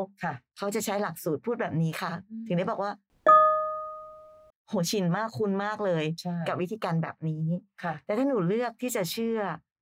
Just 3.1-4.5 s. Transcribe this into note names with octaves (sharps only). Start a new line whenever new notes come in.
D#5 D#6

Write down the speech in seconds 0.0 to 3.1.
ค่ะเขาจะใช้หลักสูตรพูดแบบนี้ค่ะอืมถึงได้บอกว่า